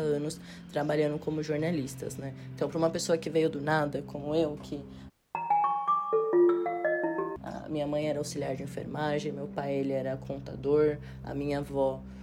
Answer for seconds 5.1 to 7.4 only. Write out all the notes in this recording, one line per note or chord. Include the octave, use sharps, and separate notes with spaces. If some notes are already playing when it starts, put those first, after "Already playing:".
A#5
G#5
C#6
D6
A4
F4
E6
F5
D#5
E4
G4